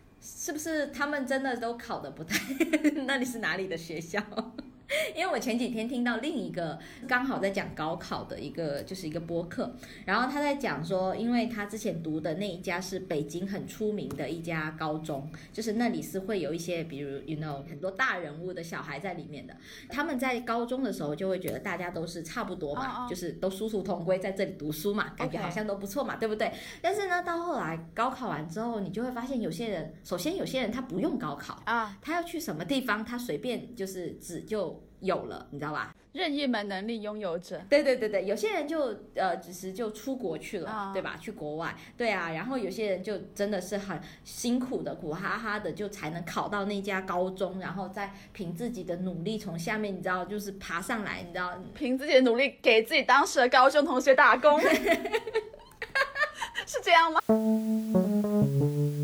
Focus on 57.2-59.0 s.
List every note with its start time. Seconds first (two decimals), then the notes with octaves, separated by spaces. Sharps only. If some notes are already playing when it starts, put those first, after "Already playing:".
57.29 A3
57.95 F#3
58.04 G#3
58.24 G#3
58.42 C#3
58.61 D3